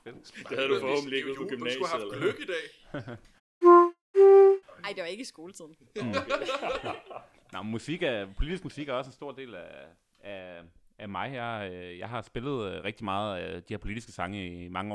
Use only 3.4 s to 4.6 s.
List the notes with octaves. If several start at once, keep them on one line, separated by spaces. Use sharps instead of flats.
F4
G4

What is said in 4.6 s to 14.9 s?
Ej, det var ikke i skoletiden. Nå, men musik er, politisk musik er også en stor del af, af, af mig. Jeg, øh, jeg har spillet øh, rigtig meget af de her politiske sange i mange